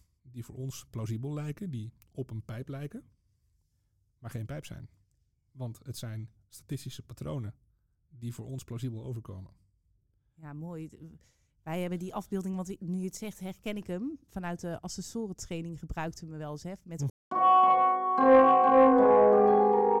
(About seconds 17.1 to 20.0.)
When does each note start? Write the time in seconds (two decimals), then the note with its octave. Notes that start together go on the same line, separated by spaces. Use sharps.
17.31 F#4
17.63 C#6
18.18 C4
18.34 F#4
18.64 C4
18.80 B4
18.98 G#3
19.32 G4
19.47 G#5
19.73 A#4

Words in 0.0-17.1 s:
die voor ons plausibel lijken, die op een pijp lijken, maar geen pijp zijn. Want het zijn statistische patronen die voor ons plausibel overkomen. Ja, mooi. Wij hebben die afbeelding, want nu je het zegt, herken ik hem. Vanuit de assessorentraining gebruikte me wel eens, hè, met Mhm.